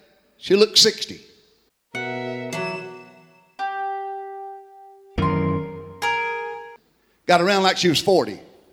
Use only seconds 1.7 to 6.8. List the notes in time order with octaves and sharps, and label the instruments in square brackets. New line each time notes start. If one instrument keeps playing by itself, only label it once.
[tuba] B2 [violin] A#4 E5 [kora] F#5
[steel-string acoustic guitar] E3 F#3 [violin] E7
[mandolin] G4
[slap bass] F#2 D#3 E3 [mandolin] A#4 C6
[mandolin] G#4 A#4